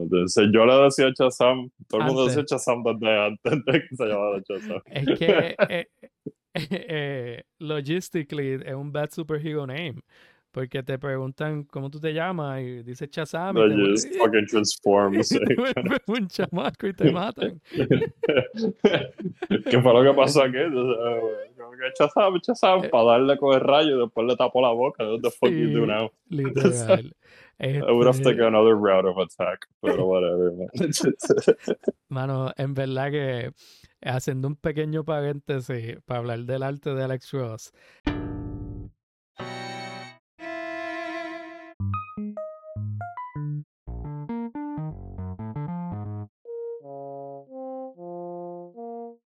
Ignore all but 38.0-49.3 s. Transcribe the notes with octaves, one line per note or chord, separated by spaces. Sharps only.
D#1 G#1 F#2 D4
B2 F#3 G3 E4 G5 A#6 C#7
E4 F4
G2
D#6
G#3
D#5
G#2
F5
B5
D3
A#1
D3
A#3
D4
D#3
F#1
F#2
A2
D3
F3
G#2
G#2
A#4
C#3
C4
F3
A#3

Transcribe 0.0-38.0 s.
Entonces, yo le decía Shazam, todo el mundo Antes. decía Shazam desde antes de que se llamara Shazam. es que eh, eh, eh, logistically es un bad superhero name. Porque te preguntan cómo tú te llamas y dices Shazam y They te, vuel- just fucking transform. sí. un chamaco y te matan. ¿Qué fue lo que pasó aquí? Shazam, Eh. para darle con el rayo y después le tapó la boca. What the fuck you do Sí, now? Literal. I would have Este, taken another route of attack, pero whatever. man. Mano, en verdad que haciendo un pequeño paréntesis para hablar del arte de Alex Ross,